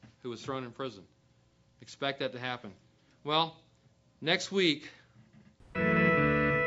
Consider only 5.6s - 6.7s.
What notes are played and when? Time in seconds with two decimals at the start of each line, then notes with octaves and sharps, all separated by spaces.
5.75 F#2 E3 A3 B4 E5
5.96 B4 E5
6.17 D2 D3 A3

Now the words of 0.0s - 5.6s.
who was thrown in prison. Expect that to happen. Well, next week,